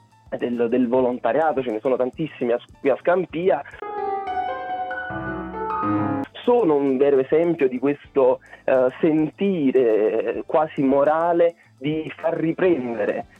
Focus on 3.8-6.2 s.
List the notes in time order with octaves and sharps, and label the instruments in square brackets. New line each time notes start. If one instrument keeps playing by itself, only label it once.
[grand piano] G#4
G4
F#5
C5
F#5
F#6
C2
F#3
A4
D#6
G#2
C#3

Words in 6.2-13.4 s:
sono un vero esempio di questo eh, sentire quasi morale di far riprendere,